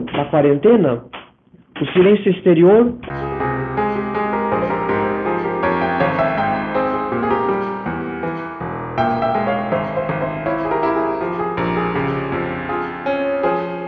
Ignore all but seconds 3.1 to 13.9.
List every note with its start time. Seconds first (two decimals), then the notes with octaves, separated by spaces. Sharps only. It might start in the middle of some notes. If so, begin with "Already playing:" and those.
Already playing: C#2
3.21 G#4
3.32 G4
3.40 C3 G#4
3.59 G4
3.77 G#3 G#4
3.96 G4
4.15 G#3 G#4
4.33 G4 A#4
4.51 A#1 G#4 C5
4.62 C5
4.70 G4 A#4
4.89 G#2 G4 A#4
5.25 F3 G#4
5.44 G4 A#4
5.63 F2 A#4 C#5
5.81 E5 G5
6.00 G#1 C#5 F5
6.19 E5 G5
6.37 G#2 E5 G5
6.74 C4 G#4 C5
6.93 G#4
7.12 A#2 G4
7.23 G#4
7.30 G4 A#4
7.49 G3
7.86 E2
8.23 E3
8.60 E1
8.97 A#2 E5 G5
9.22 E5 G5
9.35 G#3
9.47 C#5 F5
9.72 G#1 C5 E5
9.97 C5 E5
10.09 G#1
10.21 C5 E5
10.46 E4 C#5 F5
10.65 G#4
10.71 G4 A#4
10.83 E4 G4
10.96 G#4
11.21 F3 G4
11.39 G#4
11.57 A#1 G4 A#4
11.77 G#4
11.95 C#3 G4
12.32 F2
12.69 F4 G#4
13.06 C#4
13.43 F3 G#4 C5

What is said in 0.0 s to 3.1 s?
da quarentena, o silêncio exterior